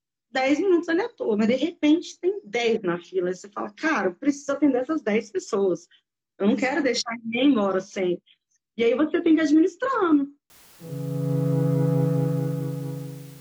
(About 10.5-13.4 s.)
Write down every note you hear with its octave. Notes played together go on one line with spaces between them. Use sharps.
C#3 E3